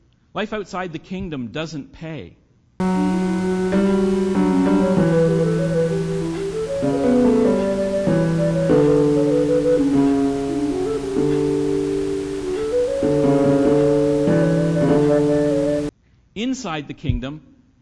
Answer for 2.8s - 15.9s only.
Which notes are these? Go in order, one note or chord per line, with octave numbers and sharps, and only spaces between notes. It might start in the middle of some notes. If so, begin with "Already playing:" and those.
Already playing: F#3
D4
E4
F#4
E4
F#4
F#4
G3 E4
F#4
F#3 D4
C#4
G3 D4
C#5
E3 C#5
B4
G4
B4
A4
C#5
C#5
B4
G4
G4
E4
G4
A4
C#5
C#3 D5
B4
C#5
B3
B4
A3
A4
G3 C#5
D5
D5
D5
E3 C#5
D5
C#5
D3 B4
B4
C#5
C#5
B4
B4
B4
C#4
C#3
E4
D4
F#4
A4
F#4
G4
D3
F#4
A4
B4
C#5
D3
C#3
C#3
D3
E3 D5
C#5
D5
D5
C#3
D3 D5
D5
D5
C#5
D5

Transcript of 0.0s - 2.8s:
Life outside the kingdom doesn't pay.